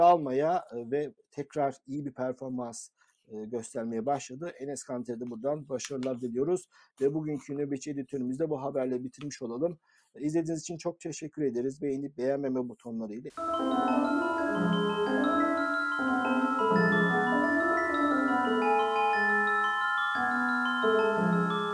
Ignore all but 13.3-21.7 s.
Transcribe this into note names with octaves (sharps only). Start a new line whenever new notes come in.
E4 E6
E4
C6
C4
B3 E6
C4
D4 A5
E4 F6
F4
B5
E4
D4 G#6
G#3
F3 C6
G#3
C6
G#3
A5
G#3
C4 G#6
D4
E6
E4
D4 B6
F6
F6
C6
C4
B3 C6
C4 A5
E6
A3 B5
F3
G#3 A6
F3
D6
G#3
B3 D6
B5
D4
E4 A6
F4 E6
F4
E4 B6
D4
E6
D4
C4 F6
B3 B5
A3 B5
G#5
C6
G#5
G#3 A6
E6
E6
C6
F6
D6
B3 G#6
F6
F6
C6
A3 E6
G#3 A5
F3 G#6
G#3 E6
D6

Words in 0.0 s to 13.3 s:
almaya e, ve tekrar iyi bir performans e, göstermeye başladı. Enes Kanter'e de buradan başarılar diliyoruz. Ve bugünkü nöbetçi editörümüzde bu haberle bitirmiş olalım. İzlediğiniz için çok teşekkür ederiz. Beğenip beğenmeme butonlarıyla